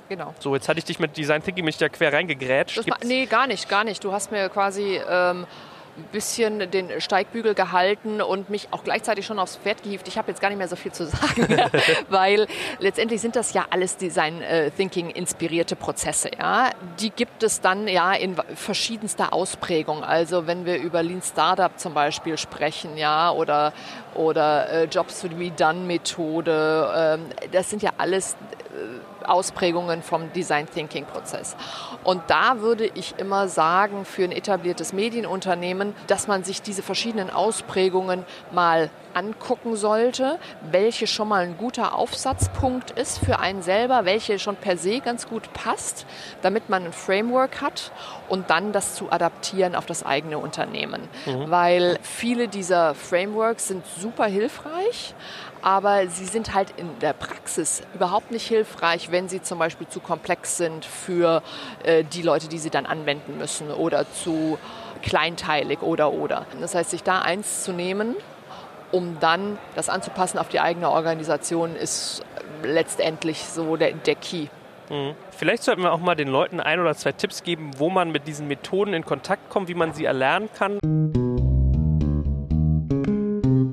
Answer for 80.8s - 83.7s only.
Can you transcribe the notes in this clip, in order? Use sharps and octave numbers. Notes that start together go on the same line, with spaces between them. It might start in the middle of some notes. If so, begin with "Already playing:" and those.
D#3
B2
C2
D#2
D2
C#2
D#2
C#3
G#3
C3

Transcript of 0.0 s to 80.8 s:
Genau. So, jetzt hatte ich dich mit Design Thinking mich da quer reingegrätscht. Das nee, gar nicht, gar nicht. Du hast mir quasi ähm, bisschen den Steigbügel gehalten und mich auch gleichzeitig schon aufs Pferd gehievt. Ich habe jetzt gar nicht mehr so viel zu sagen, weil letztendlich sind das ja alles Design äh, Thinking inspirierte Prozesse. Ja? Die gibt es dann ja in verschiedenster Ausprägung. Also wenn wir über Lean Startup zum Beispiel sprechen, ja, oder oder äh, Jobs to be done Methode, ähm, das sind ja alles Ausprägungen vom Design Thinking Prozess. Und da würde ich immer sagen, für ein etabliertes Medienunternehmen, dass man sich diese verschiedenen Ausprägungen mal angucken sollte, welche schon mal ein guter Aufsatzpunkt ist für einen selber, welche schon per se ganz gut passt, damit man ein Framework hat und dann das zu adaptieren auf das eigene Unternehmen. Weil viele dieser Frameworks sind super hilfreich, aber sie sind halt in der Praxis überhaupt nicht hilfreich, wenn sie zum Beispiel zu komplex sind für äh, die Leute, die sie dann anwenden müssen oder zu kleinteilig oder oder. Das heißt, sich da eins zu nehmen, um dann das anzupassen auf die eigene Organisation, ist letztendlich so der, der Key. Vielleicht sollten wir auch mal den Leuten ein oder zwei Tipps geben, wo man mit diesen Methoden in Kontakt kommt, wie man sie erlernen kann.